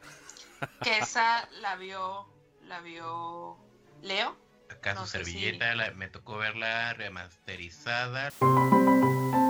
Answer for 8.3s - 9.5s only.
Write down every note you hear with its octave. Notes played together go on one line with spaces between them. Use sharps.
C3 C6
B5
G3 C4 B5
B5
C3 B5
C4 A5